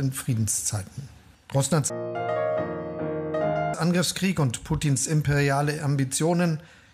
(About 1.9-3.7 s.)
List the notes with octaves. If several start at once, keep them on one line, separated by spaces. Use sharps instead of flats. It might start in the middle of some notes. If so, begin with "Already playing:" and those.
Already playing: A#2 F3 A#3 D#5
A#2 F3 A#3 F5
D#5
C#5
F2 D#3 A#3 D#5
F2 D#3 A#3
D#5
D#2 D#3 G#3 F5
F5